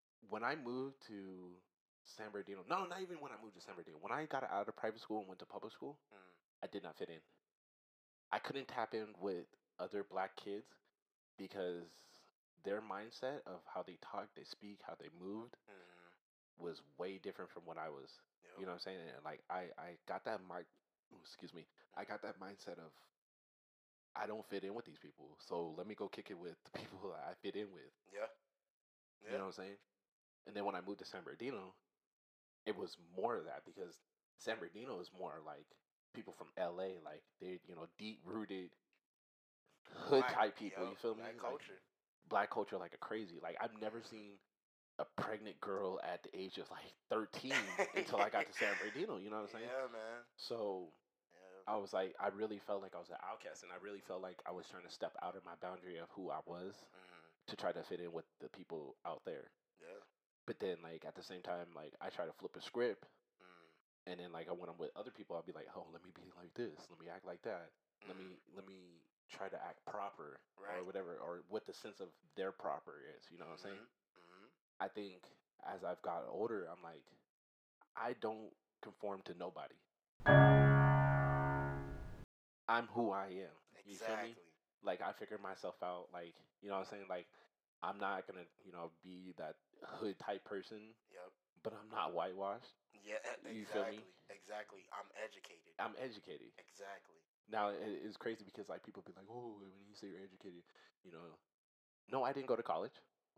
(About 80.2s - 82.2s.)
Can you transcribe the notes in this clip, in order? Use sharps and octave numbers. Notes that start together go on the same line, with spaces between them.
C#2 D5 F#5 G#6